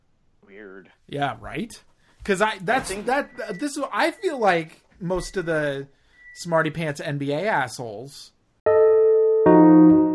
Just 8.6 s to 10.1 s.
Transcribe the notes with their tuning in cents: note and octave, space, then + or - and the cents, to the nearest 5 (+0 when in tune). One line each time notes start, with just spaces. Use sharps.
A4 +0 D#5 +0
F3 +0 D#4 +0 F#4 +0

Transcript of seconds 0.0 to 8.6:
Weird. Yeah, right. Because I that's that uh, this is I feel like most of the smarty pants NBA assholes